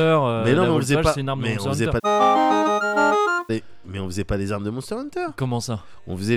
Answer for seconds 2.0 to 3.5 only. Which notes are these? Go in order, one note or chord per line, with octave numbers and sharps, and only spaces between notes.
G#3 D#6
C4 D6
D#4 C6
G#3 D#6
G#3 D#6
G#3 F6
D4 F6
G#4 D#6
F4 F6